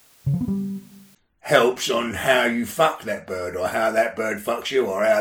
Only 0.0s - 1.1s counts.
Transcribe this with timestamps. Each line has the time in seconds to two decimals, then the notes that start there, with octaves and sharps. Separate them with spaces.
0.26 C#3
0.34 F3
0.41 B3
0.48 G3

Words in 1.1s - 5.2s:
helps on how you fuck that bird, or how that bird fucks you, or how